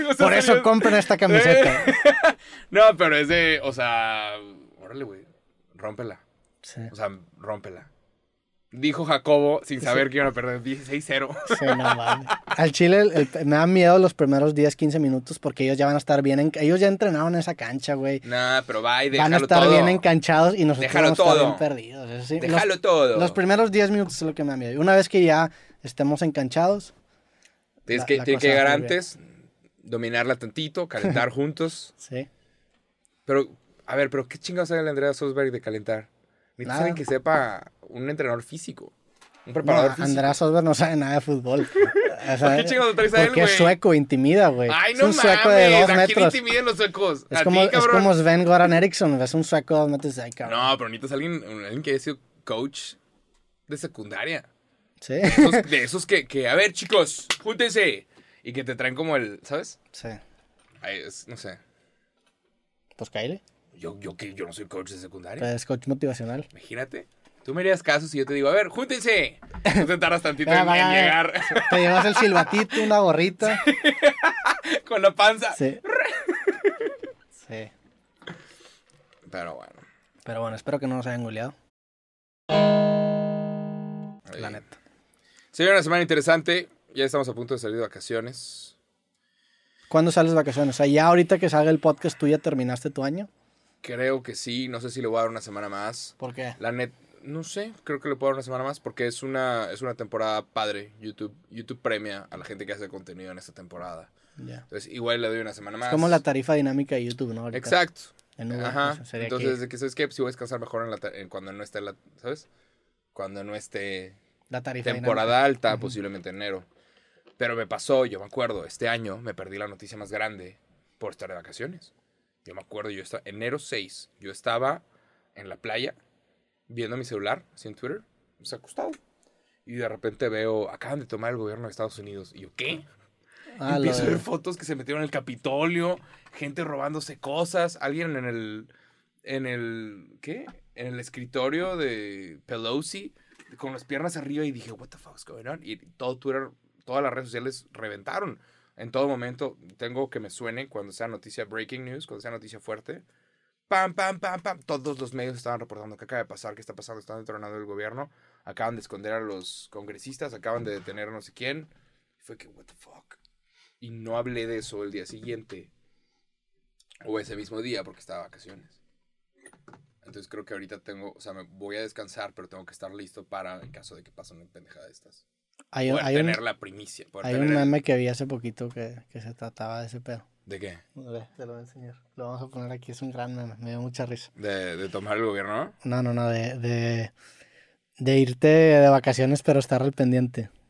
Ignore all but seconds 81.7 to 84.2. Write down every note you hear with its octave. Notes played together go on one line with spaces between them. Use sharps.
D#3 G#3 E4